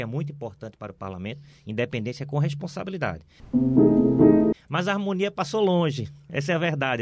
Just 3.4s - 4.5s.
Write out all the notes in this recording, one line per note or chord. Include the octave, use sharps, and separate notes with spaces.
C3
E3 A3 D#4 G#4
C3
E3 A3 D#4 G#4